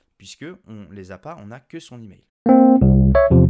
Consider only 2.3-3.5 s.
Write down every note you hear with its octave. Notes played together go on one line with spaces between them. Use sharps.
A#3 C4
C2
C#5 E5
E2 C3 F3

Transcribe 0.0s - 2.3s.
puisque on les a pas, on n'a que son email.